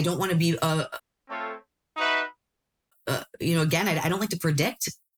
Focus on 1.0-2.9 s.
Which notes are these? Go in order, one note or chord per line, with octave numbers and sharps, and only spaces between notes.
A3 C4 F4 A4 C#5
D#4 F#4 B4 E5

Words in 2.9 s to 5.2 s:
uh, you know, again, I, I don't like to predict